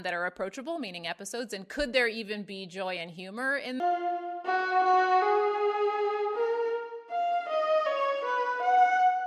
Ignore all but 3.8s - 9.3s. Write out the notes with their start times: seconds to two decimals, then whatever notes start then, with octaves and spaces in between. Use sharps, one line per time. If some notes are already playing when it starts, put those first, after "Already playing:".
Already playing: F4
4.45 F#4
4.84 F#4
5.21 G#4
6.34 A#4
7.10 F5
7.48 D#5
7.86 C#5
8.24 B4
8.62 F#5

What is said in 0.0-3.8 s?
that are approachable, meaning episodes? And could there even be joy and humor in